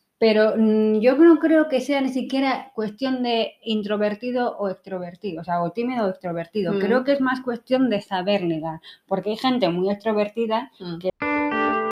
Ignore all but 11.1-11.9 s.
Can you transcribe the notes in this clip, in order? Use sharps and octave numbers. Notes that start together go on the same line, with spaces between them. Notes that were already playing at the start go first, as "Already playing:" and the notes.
D4 B4
B4
A3 G4
A3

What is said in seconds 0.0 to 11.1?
Pero mm, yo no creo que sea ni siquiera cuestión de introvertido o extrovertido, o sea, o tímido o extrovertido. Mm. Creo que es más cuestión de saber ligar, porque hay gente muy extrovertida Mm, que